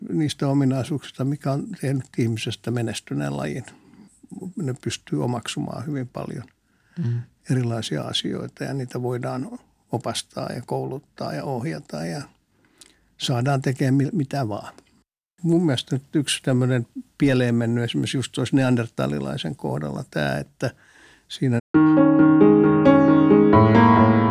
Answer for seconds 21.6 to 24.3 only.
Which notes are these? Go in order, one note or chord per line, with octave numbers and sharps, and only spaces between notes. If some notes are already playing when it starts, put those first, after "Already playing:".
D#3
C#4
D#3
G#3
D#3
C#4
D#3
G#3
A2
A#3
A2